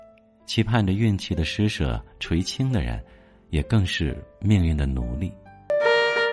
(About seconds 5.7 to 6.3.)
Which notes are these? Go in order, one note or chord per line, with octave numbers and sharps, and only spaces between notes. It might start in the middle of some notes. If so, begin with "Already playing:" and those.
Already playing: D5
A#4